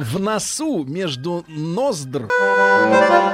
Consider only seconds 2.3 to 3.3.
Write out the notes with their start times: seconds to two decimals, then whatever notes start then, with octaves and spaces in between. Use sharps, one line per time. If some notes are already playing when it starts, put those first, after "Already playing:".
Already playing: B4
2.39 G3
2.57 G3
2.75 A2
2.91 G3 C5
3.01 D5
3.09 G3 F4